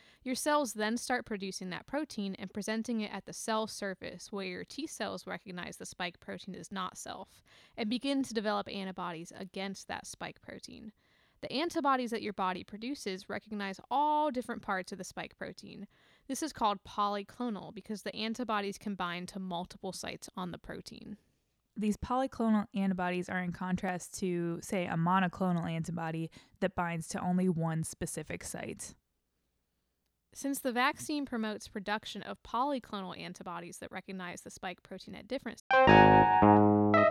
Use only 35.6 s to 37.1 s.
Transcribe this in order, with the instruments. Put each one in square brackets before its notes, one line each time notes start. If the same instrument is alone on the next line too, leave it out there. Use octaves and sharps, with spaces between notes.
[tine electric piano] C5 G5
[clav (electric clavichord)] G#1 [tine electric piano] F#5 G#5 A#5
[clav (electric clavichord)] G#2
[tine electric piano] D#5 E5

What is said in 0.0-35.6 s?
Your cells then start producing that protein and presenting it at the cell surface where your T cells recognize the spike protein is not self and begin to develop antibodies against that spike protein. The antibodies that your body produces recognize all different parts of the spike protein. This is called polyclonal because the antibodies can bind to multiple sites on the protein these polyclonal antibodies are in contrast to, say, a monoclonal antibody that binds to only one specific site. Since the vaccine promotes production of polyclonal antibodies that recognize the spike protein at different